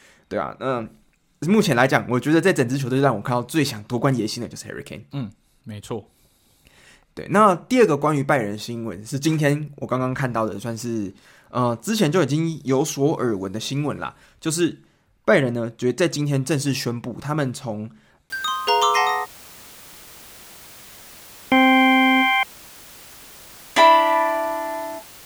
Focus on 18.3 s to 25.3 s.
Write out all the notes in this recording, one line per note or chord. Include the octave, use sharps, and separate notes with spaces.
G6
C6 D#6
G#4 B4 F5 A#5
C6 D6 E6
F#5 A5 C6 A#6 C7 D#7
D#6 A#6
C4 G5 C6
D4 E4 A5 B5